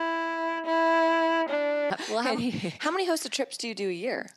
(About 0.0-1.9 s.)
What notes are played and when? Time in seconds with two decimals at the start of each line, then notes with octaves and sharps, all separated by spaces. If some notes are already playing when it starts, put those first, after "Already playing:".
Already playing: E4
0.67 E4
1.50 D4